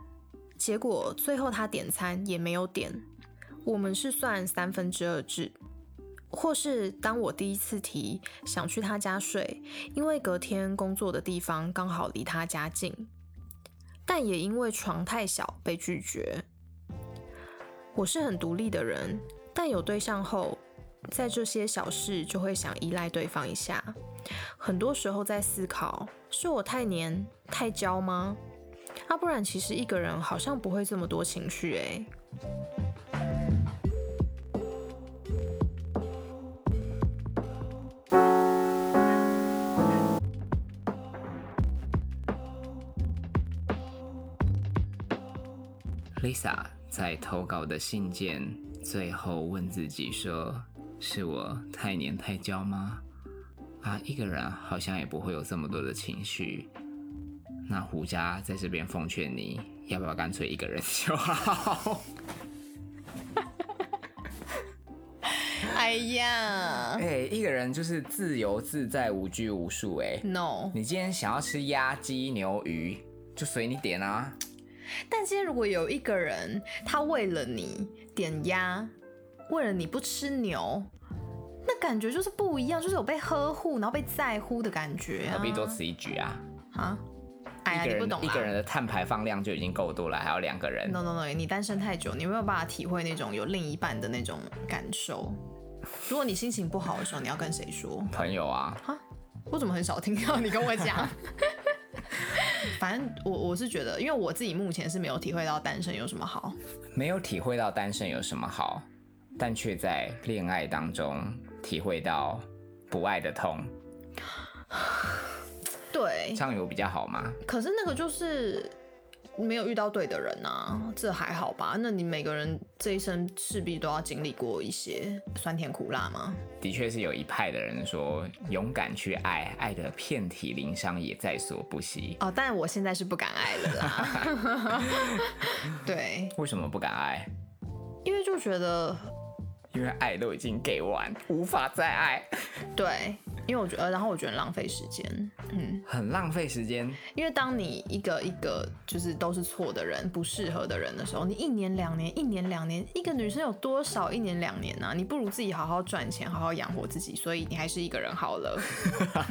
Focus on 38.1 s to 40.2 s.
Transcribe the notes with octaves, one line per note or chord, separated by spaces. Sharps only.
F#3 C#4 F#4 A4
G#3 C#4 F#4
G#2 E3 A3 C#4